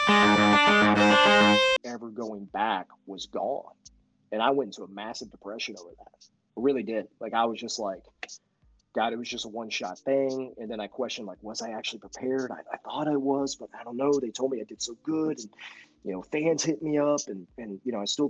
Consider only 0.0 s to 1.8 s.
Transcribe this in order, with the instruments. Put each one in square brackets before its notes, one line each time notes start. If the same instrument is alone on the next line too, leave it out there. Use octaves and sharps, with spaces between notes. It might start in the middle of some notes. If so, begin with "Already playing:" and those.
Already playing: [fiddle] D5
[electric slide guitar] G#3
G#2
G#2
D4
G#3
G#2
[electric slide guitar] G#2 [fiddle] C5
[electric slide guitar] D4
G#3
G#2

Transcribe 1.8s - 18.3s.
ever going back was gone. And I went into a massive depression over that. I really did. Like I was just like, God, it was just a one shot thing. And then I questioned, like, was I actually prepared? I, I, thought I was, but I don't know. They told me I did so good. And, you know, fans hit me up and, and, you know, I still